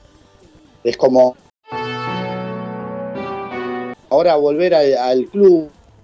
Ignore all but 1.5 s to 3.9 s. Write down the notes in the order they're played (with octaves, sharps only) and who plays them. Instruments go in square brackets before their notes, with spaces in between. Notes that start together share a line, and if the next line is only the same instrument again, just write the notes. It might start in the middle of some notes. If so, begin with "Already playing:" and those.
[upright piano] B2 [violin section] A4
[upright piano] F#3
A3
C#4
[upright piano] G3 [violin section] G4
[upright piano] B3 [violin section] F#4